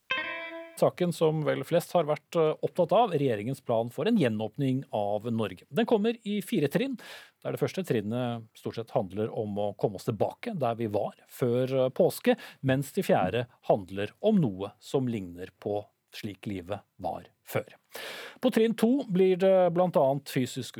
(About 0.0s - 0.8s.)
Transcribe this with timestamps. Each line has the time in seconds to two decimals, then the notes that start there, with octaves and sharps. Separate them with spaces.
0.11 C5
0.17 D#4
0.24 E4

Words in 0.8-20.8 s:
saken som vel flest har vært eh, opptatt av, regjeringens plan for en gjenåpning av Norge. Den kommer i fire trinn, der det første trinnet stort sett handler om å komme oss tilbake der vi var før eh, påske, mens de fjerde handler om noe som ligner på slik livet var før. På trinn to blir det bl.a. fysisk